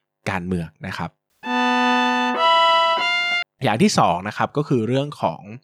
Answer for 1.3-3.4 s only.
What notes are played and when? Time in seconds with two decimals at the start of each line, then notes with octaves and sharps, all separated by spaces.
1.46 B3 A5
2.37 E5 B5
2.99 F5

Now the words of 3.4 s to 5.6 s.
อย่างที่2นะครับก็คือเรื่องของ